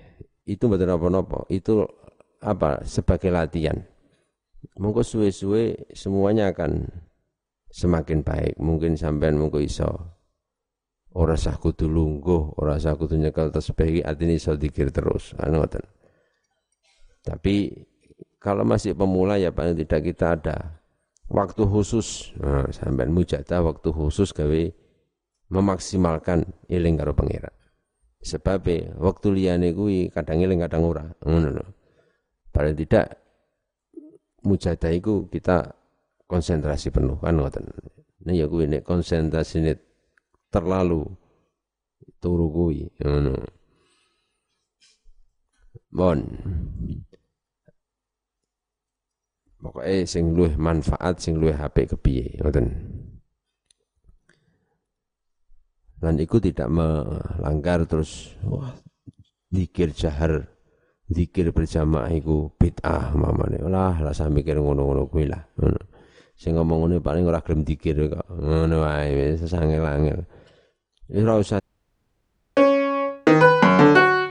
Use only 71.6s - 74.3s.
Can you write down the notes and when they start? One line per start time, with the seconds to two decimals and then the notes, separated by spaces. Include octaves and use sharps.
72.57 C#4
73.27 D#3
73.41 B4
73.63 F#2
73.79 D3
73.95 F#4